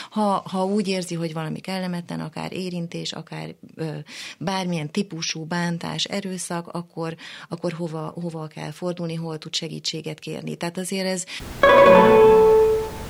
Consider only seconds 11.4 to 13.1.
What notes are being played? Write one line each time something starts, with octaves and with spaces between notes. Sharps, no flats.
C#5
B2 B4
C#5
F#3 A3 B4
A4
B2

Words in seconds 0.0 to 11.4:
Ha, ha úgy érzi, hogy valami kellemetlen, akár érintés, akár bármilyen típusú bántás, erőszak, akkor, akkor hova, hova kell fordulni, hol tud segítséget kérni. Tehát azért ez,